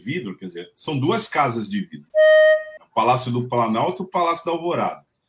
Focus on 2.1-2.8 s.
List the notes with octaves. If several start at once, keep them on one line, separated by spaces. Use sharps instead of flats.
D#5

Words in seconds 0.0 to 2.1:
vidro, quer dizer, são duas casas de vidro,